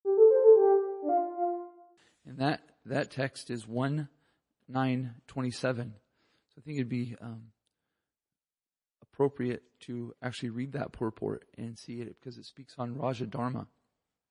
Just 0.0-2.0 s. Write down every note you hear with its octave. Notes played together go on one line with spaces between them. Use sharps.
G4
A4
C5
A4
G4
D4
F4
F4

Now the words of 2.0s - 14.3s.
And that, that text is 1 9 27. So I think it'd be um, appropriate to actually read that purport and see it because it speaks on Raja Dharma